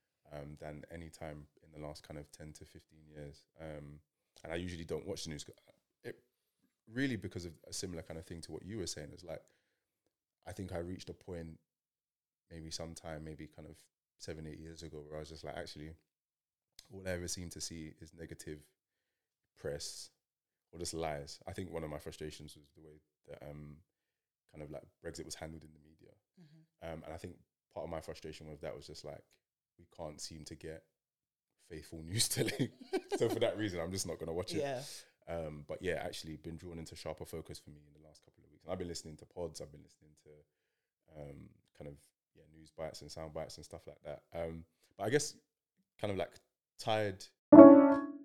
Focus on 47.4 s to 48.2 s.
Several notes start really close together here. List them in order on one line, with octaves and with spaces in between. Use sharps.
D4 E4 C#4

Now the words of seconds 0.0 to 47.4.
um, than any time in the last kind of ten to fifteen years. Um, and I usually don't watch the news. It really because of a similar kind of thing to what you were saying. Is like I think I reached a point maybe sometime, maybe kind of seven, eight years ago, where I was just like, actually, all I ever seem to see is negative press or just lies. I think one of my frustrations was the way that um, kind of like Brexit was handled in the media. Um, and I think part of my frustration with that was just like, we can't seem to get faithful news telling. so for that reason, I'm just not going to watch it. Yeah. Um, but yeah, actually been drawn into sharper focus for me in the last couple of weeks. And I've been listening to pods, I've been listening to um, kind of yeah news bites and sound bites and stuff like that. Um, but I guess kind of like tied